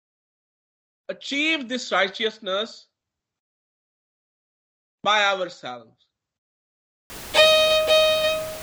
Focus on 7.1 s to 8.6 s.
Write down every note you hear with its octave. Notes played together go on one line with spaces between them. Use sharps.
D#5
D#5